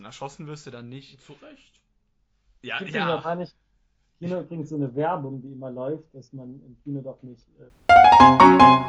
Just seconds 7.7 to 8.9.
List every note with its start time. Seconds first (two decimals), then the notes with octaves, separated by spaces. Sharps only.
7.89 F5
7.96 F#5
8.04 G#5
8.12 A#5
8.20 C3 G#5 C6
8.40 F#3 C#4 A#5 C#6
8.59 C3 G#5 C6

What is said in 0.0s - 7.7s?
Erschossen wirst du dann nicht. zu Recht. Ja, Gibt im ja. japanischen Kino übrigens so eine Werbung, die immer läuft, dass man im Kino doch nicht äh,